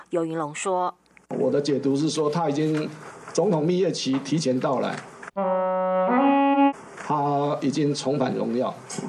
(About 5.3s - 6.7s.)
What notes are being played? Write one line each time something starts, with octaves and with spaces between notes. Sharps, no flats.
G3
F#3
B3
C#4
C#4